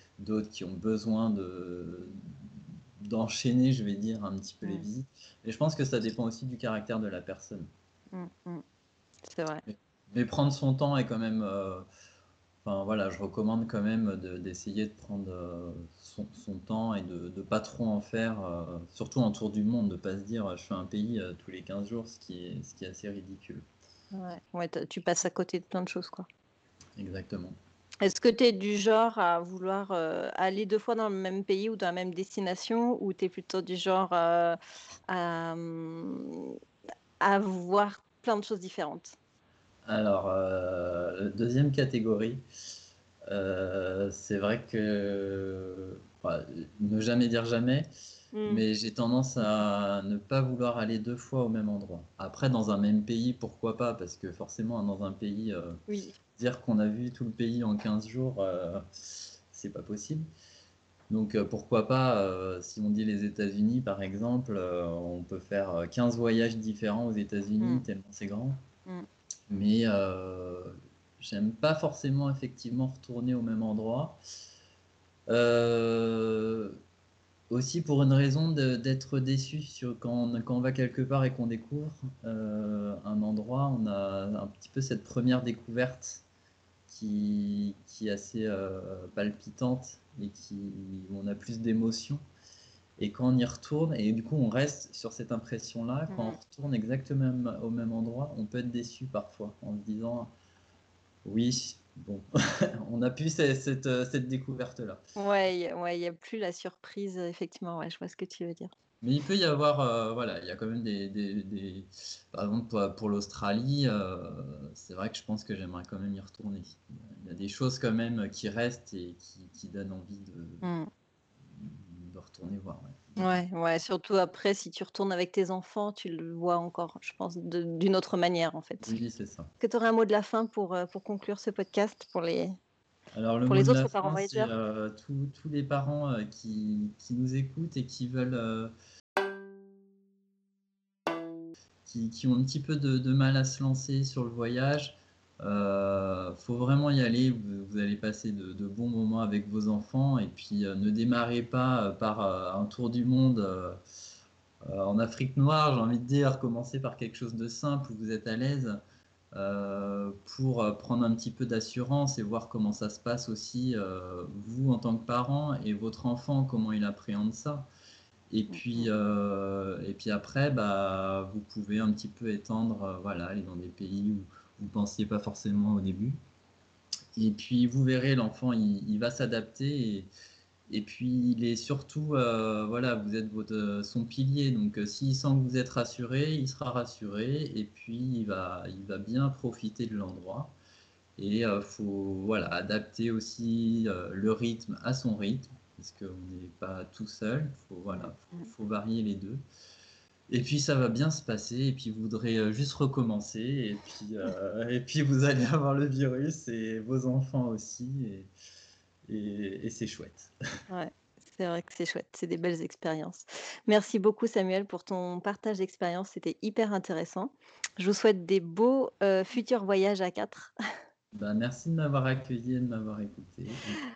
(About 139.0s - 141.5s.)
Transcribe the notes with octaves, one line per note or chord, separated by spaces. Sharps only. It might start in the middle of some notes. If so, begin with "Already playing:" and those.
G3
E3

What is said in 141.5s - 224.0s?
qui, qui, ont un petit peu de, mal à se lancer sur le voyage. Euh, faut vraiment y aller, vous, allez passer de, de, bons moments avec vos enfants et puis ne démarrez pas par un tour du monde euh, en Afrique noire, j'ai envie de dire, commencez par quelque chose de simple où vous êtes à l'aise. pour prendre un petit peu d'assurance et voir comment ça se passe aussi, vous en tant que parent et votre enfant, comment il appréhende ça. Et puis, et puis après, bah, vous pouvez un petit peu étendre, voilà, aller dans des pays où vous ne pensiez pas forcément au début. Et puis vous verrez, l'enfant, il, va s'adapter. Et, et, puis il est surtout, euh, voilà, vous êtes votre, son pilier. Donc euh, s'il sent que vous êtes rassuré, il sera rassuré. Et puis il va, il va bien profiter de l'endroit. Et il euh, faut voilà, adapter aussi le rythme à son rythme, parce qu'on n'est pas tout seul. Il faut, voilà, faut, faut varier les deux. Et puis ça va bien se passer, et puis vous voudrez euh, juste recommencer, et puis, euh, et puis vous allez avoir le virus et vos enfants aussi, et, et, c'est chouette. Ouais, c'est vrai que c'est chouette, c'est des belles expériences. Merci beaucoup Samuel pour ton partage d'expérience, c'était hyper intéressant. Je vous souhaite des beaux euh, futurs voyages à quatre. Bah, merci de m'avoir accueilli et de m'avoir écouté.